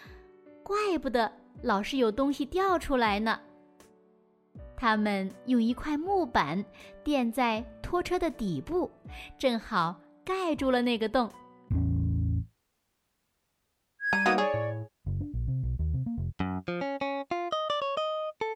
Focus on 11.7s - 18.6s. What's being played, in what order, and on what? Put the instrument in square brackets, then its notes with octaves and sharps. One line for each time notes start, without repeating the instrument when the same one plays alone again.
[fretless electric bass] A1 E2 C#4
[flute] G#6
[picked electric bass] G3 [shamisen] A#5 [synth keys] D#7
[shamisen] F#3 A#3 B3 [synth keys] D#4 D#6 D#7
[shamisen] G#4 [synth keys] C#5 [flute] D5
[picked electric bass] A2
[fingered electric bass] F#1
D4
A#1
C3
B1
D#2
C3
A#3
F1
[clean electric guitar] F#2
F3
C#4
C#4
F4
D#5
D5
C#5
D#5
A4